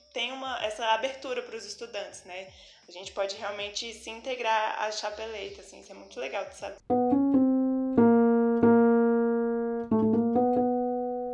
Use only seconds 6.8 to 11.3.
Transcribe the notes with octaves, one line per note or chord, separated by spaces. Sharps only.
B3
C#4
C4
A#3
A#3
A3
A3
A#3
B3
B3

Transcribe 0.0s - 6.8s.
tem uma, essa abertura para os estudantes, né? A gente pode realmente se integrar à chapa eleita, assim, isso é muito legal, sabe?